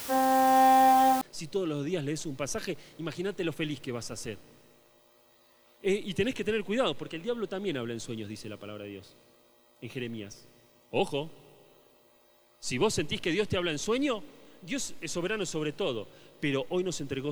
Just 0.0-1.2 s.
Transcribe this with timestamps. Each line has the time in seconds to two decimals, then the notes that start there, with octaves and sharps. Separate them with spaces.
0.09 C4